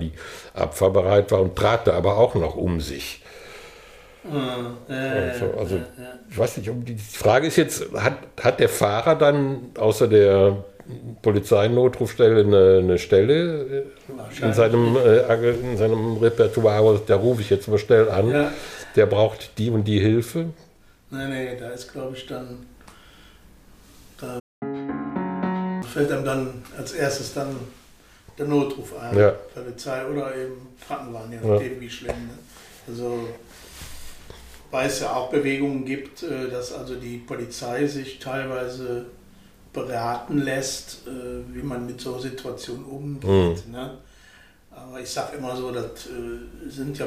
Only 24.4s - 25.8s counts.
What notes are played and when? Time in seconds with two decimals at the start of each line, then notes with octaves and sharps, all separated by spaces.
24.62 C#3
24.89 D2
25.16 F#3
25.43 F#3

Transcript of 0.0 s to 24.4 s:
die abfahrbereit war und trat da aber auch noch um sich. Äh, also, also ich weiß nicht, die Frage ist jetzt, hat, hat der Fahrer dann außer der Polizeinotrufstelle eine, eine Stelle äh, in seinem, äh, in seinem Repertoire, da rufe ich jetzt mal schnell an, ja. der braucht die und die Hilfe? Nein, nee, da ist glaube ich dann da